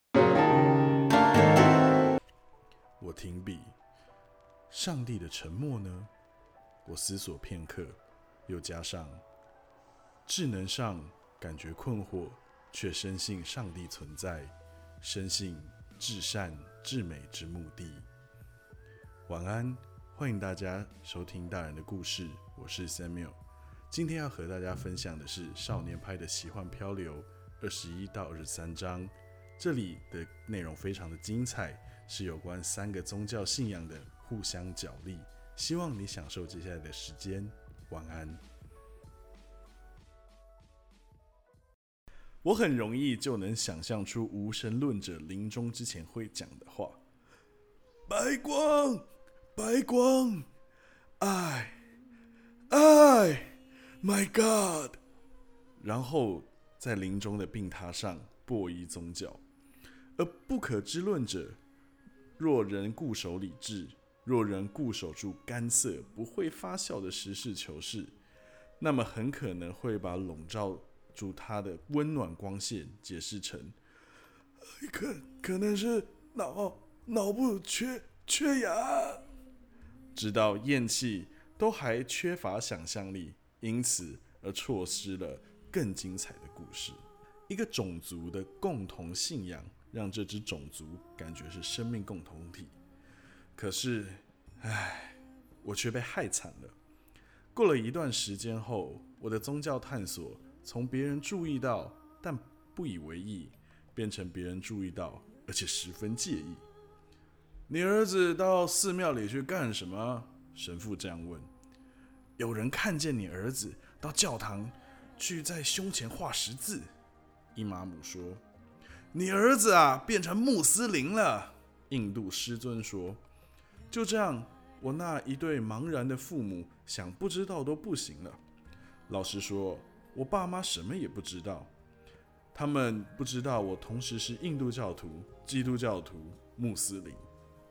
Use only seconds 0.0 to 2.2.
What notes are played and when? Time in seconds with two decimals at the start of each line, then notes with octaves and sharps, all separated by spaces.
0.15 A#2 C#3 F#3
0.35 D#3 F4 A5
0.50 C#3 G4
1.10 A3 A#3 D4 F5
1.34 G#2 D#3 A#3 A4 C#5 F5
1.56 A#3 C4 E4 F#4 A4 B4 C5 E5